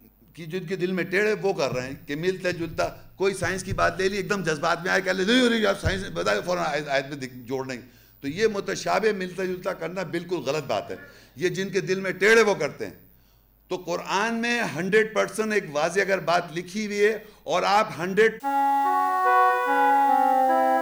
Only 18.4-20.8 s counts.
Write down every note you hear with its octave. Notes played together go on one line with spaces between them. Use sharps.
C#4
F#4
B4
C#4
C4
E4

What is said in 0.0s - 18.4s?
کی جن کے دل میں ٹیڑھے وہ کر رہے ہیں کہ ملتا جلتا کوئی سائنس کی بات لے لی، ایک دم جذبات میں آئے کہ نہیں آپ سائنس بتائے فوراً آیت میں جوڑ دیں تو یہ متشابہ ملتا جلتا کرنا بالکل غلط بات ہے۔ یہ جن کے دل میں ٹیڑھے وہ کرتے ہیں۔ تو قرآن میں ہنڈریڈ پرسنٹ ایک واضح اگر بات لکھی ہوئی ہے اور آپ ہنڈریڈ